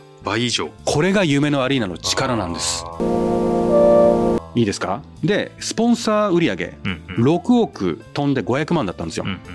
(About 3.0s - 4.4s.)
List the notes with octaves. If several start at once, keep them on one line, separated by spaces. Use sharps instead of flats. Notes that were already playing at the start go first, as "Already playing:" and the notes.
Already playing: G#2 F3 A#3
D5